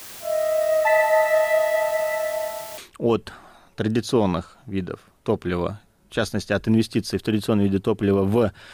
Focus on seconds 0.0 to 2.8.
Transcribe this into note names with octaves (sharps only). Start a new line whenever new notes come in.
D#5 E5
A5 B6